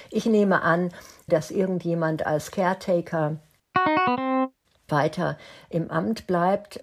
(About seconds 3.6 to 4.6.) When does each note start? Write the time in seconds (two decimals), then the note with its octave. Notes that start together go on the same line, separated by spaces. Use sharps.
3.76 F#4
3.86 D#4
3.97 F#4
4.07 B3
4.18 C4